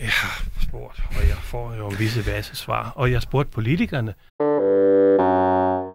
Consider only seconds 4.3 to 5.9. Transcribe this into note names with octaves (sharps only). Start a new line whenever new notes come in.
D3
G2
F#2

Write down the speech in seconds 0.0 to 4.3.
Jeg har spurgt, og jeg får jo en visse vasse svar. Og jeg har spurgt politikerne,